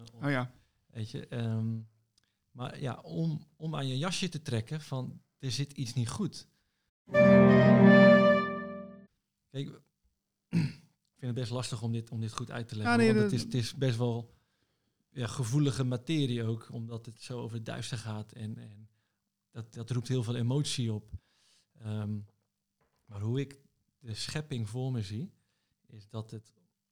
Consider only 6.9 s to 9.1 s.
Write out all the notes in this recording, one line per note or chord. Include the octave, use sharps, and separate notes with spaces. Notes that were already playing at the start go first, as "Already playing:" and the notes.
F2 C3 G3 A#3 D5
D#5
D5